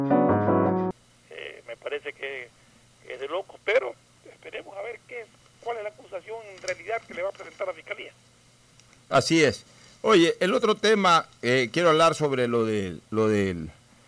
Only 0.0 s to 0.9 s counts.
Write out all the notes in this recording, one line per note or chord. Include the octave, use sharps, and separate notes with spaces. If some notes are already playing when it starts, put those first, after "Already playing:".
Already playing: C#3
F#3 B3 D4
G#2
F#3 C#4 E4 B4
F#3